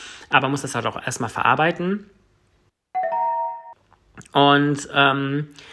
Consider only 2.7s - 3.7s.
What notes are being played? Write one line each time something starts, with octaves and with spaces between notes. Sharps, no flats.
F#5
E5
A#5